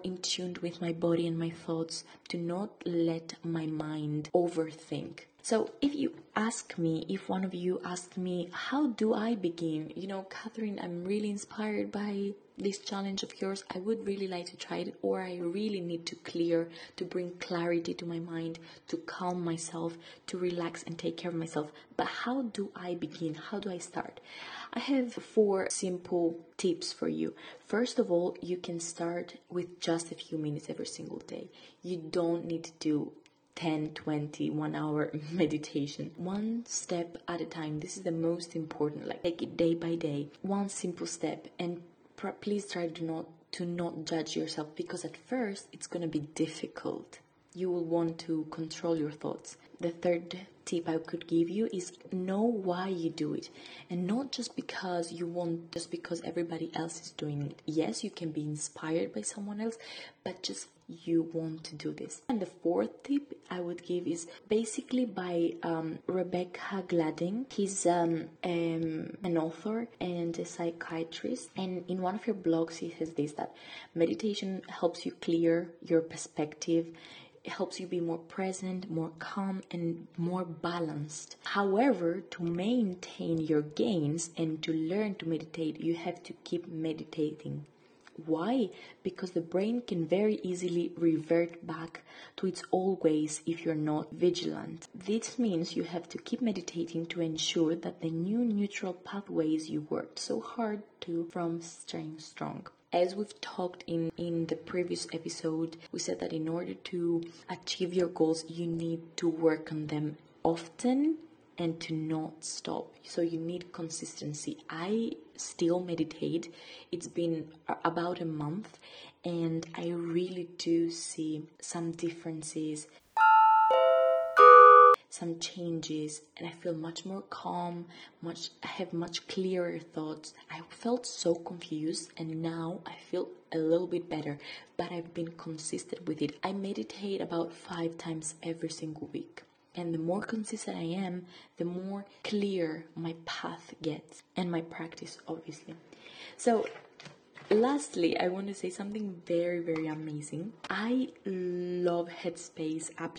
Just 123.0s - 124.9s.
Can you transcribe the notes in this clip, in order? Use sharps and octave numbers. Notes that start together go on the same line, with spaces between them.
A5 E6 F6
C5 E5
G#4 B4 D6 D#6 F#6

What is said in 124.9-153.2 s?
some changes, and I feel much more calm, much I have much clearer thoughts. I felt so confused and now I feel a little bit better, but I've been consistent with it. I meditate about 5 times every single week. And the more consistent I am, the more clear my path gets and my practice, obviously. So, lastly, I want to say something very, very amazing. I love Headspace